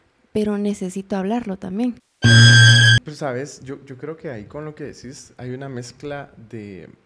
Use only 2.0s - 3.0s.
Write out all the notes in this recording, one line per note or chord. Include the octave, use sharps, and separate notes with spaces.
A#2 G6 G#6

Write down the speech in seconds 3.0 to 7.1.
Pero sabes, yo, yo creo que ahí con lo que decís hay una mezcla de,